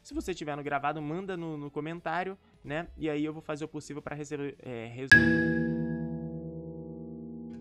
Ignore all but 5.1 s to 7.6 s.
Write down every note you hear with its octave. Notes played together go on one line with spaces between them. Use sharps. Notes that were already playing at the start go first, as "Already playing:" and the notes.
D#2 E3 G#6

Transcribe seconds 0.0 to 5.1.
Se você estiver no gravado, manda no, no comentário, né? E aí eu vou fazer o possível para é,